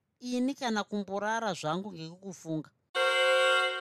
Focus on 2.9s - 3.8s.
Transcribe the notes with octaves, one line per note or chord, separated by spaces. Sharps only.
F#4 A#4 C5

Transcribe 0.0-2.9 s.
Ini kana kumborara zvangu ngekukufunga